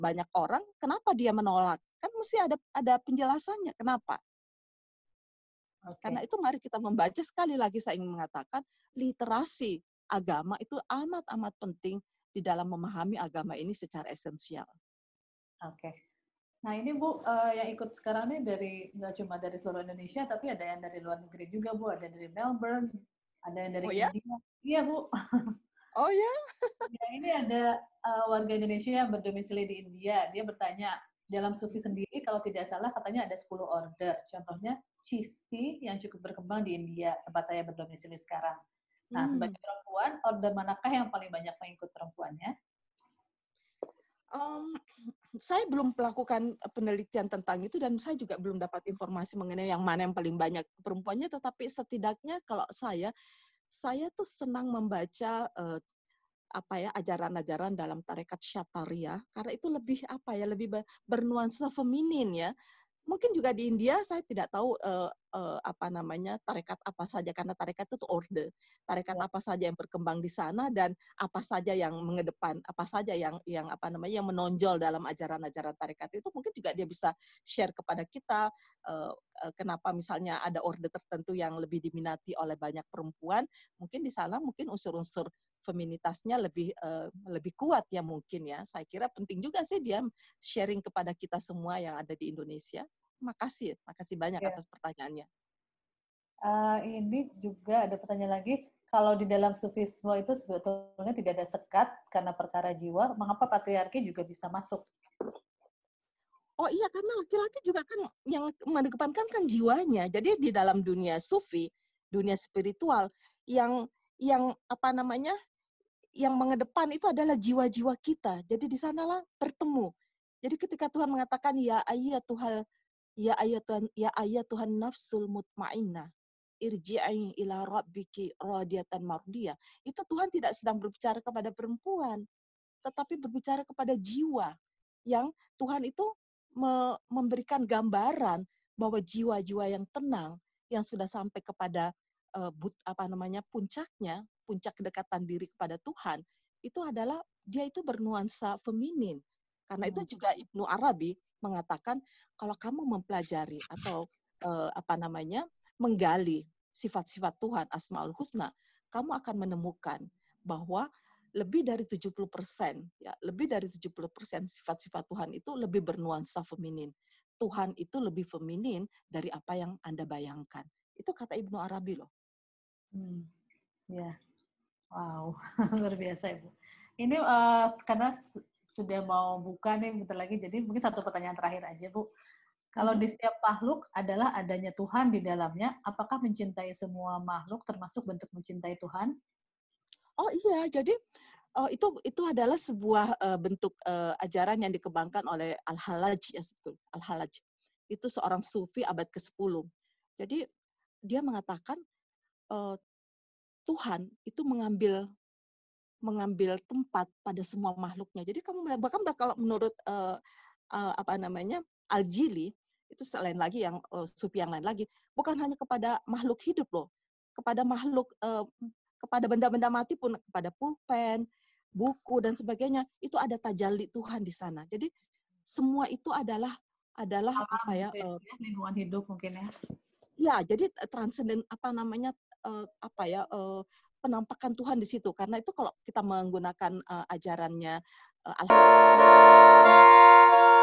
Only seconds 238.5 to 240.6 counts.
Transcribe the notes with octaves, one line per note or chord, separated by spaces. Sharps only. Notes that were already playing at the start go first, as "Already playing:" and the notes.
Already playing: A3 D4 F4 A#4 C#5
A3 D4 F4 A#4 C#5
F4 A#4 C#5 F5
F4 A#4 C#5 F5